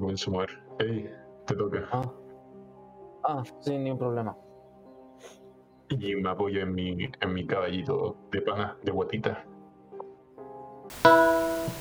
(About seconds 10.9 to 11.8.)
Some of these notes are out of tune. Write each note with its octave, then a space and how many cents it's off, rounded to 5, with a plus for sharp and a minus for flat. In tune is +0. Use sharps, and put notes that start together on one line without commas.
E4 +0 B4 -20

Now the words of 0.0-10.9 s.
comienzo a mover. Ey, te toca. Ah. Ah, sin ningún problema. Y me apoyo en mi, en mi caballito de pana, de guatita.